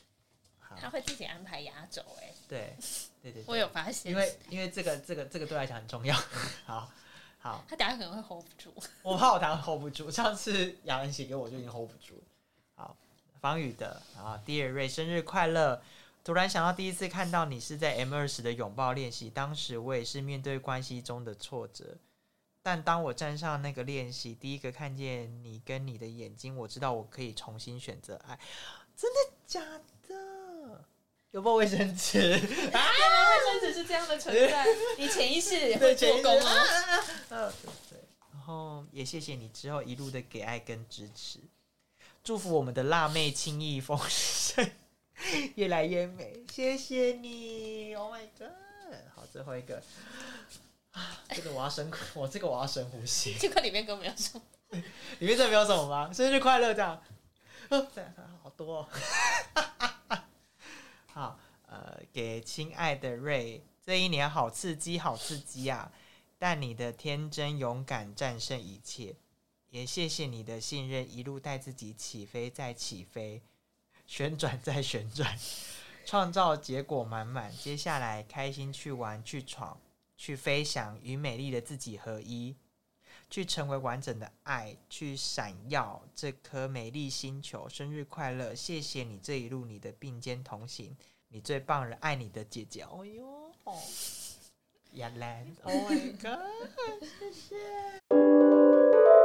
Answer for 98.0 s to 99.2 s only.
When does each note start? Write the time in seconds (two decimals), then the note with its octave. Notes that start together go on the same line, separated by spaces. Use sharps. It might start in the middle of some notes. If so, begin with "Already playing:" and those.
98.11 D4 G4 B4 D5
98.41 C5
98.52 B4 D5
98.73 B4 D5
98.93 A4 C5
99.06 E5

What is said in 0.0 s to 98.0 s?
他会自己安排压轴哎，对对对，我有发现，因为因为这个这个这个对来讲很重要。好 好，他等下可能会 hold 不住，我怕我等下 hold 不住。上次雅文写给我就已经 hold 不住。好，方宇的啊，第二瑞生日快乐。突然想到，第一次看到你是在 M 二十的拥抱练习，当时我也是面对关系中的挫折。但当我站上那个练习，第一个看见你跟你的眼睛，我知道我可以重新选择爱。真的假的？有没有卫生纸？啊，卫生纸是这样的存在，你潜意识会做工啊。嗯，对。然后也谢谢你之后一路的给爱跟支持，祝福我们的辣妹轻易丰盛。越来越美，谢谢你，Oh my god！好，最后一个，这个我要深， 我这个我要深呼吸。这个里面根本没有什么，里面真的没有什么吗？生日快乐，这样，好多，哦好，呃，给亲爱的瑞，这一年好刺激，好刺激啊！但你的天真勇敢战胜一切，也谢谢你的信任，一路带自己起飞再起飞。旋转再旋转，创造结果满满。接下来开心去玩、去闯、去飞翔，与美丽的自己合一，去成为完整的爱，去闪耀这颗美丽星球。生日快乐！谢谢你这一路你的并肩同行，你最棒了，爱你的姐姐。哦哟，亚兰， Oh my god！谢谢，